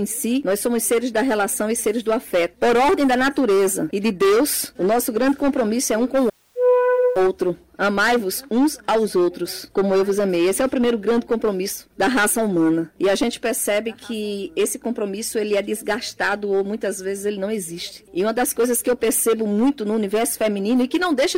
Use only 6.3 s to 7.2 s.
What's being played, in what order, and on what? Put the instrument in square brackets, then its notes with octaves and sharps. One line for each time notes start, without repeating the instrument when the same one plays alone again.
[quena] B4